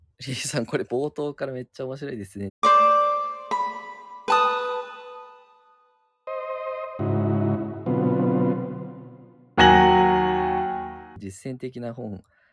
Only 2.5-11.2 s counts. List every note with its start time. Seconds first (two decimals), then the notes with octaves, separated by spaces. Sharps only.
2.63 C5 D5 D6
3.51 B5
4.28 B4 A5 D#6
6.27 C5 D#5
6.99 G#2 C#3 D#4 E4 F#4
7.86 B2 D3 F#3 B3 C4 F4
9.58 D#2 F#3 F#5 G#5 A#6 F#7